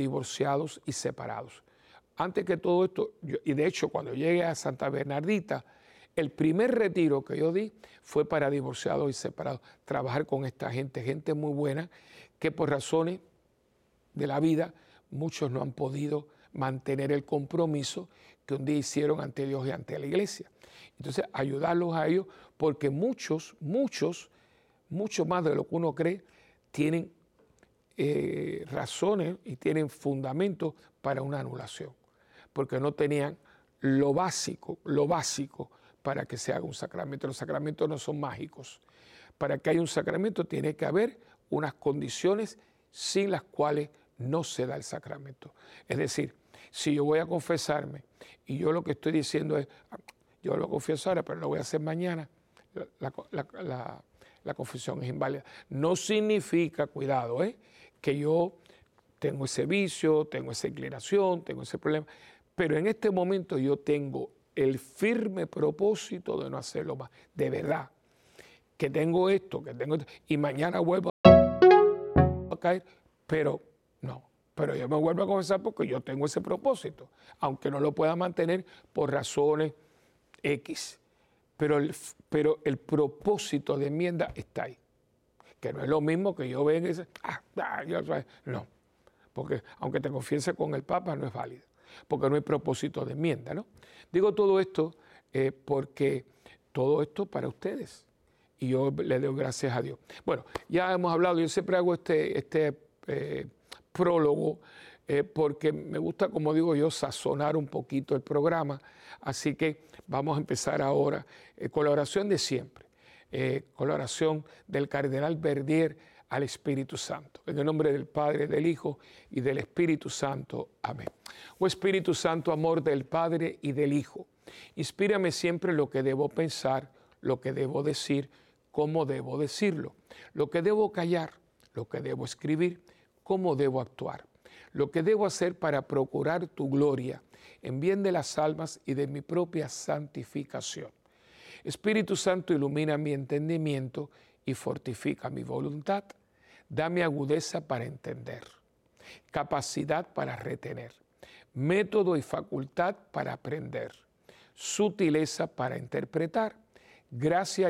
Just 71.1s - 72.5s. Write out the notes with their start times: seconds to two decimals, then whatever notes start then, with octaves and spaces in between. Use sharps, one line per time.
71.25 E2 B2 F#3 C#5 E5
71.62 F#4
71.71 G#4
72.16 E2 C#3 F#3